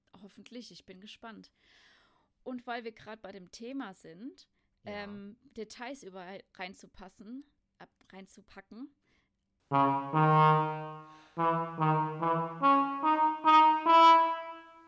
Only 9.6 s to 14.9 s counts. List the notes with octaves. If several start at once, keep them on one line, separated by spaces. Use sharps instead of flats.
C#3
D#3
E3
D#3
E3
C#4
D#4
D#4
E4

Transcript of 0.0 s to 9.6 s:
hoffentlich. Ich bin gespannt. Und weil wir gerade bei dem Thema sind, ja. ähm, Details überall reinzupassen, reinzupacken.